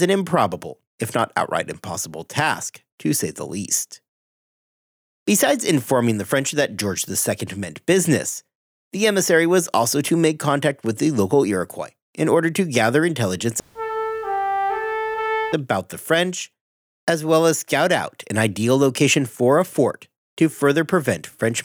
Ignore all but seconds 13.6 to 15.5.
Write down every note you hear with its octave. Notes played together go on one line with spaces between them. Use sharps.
A4
G4
A4
A4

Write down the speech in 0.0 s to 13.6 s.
an improbable, if not outright impossible, task, to say the least. Besides informing the French that George II meant business, the emissary was also to make contact with the local Iroquois in order to gather intelligence